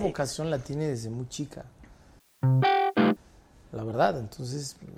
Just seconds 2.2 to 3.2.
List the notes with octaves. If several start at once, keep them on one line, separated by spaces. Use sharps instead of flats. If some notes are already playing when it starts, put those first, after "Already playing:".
C3
G4 F#5 G5
G3 A3 D#4 F4 G4 B4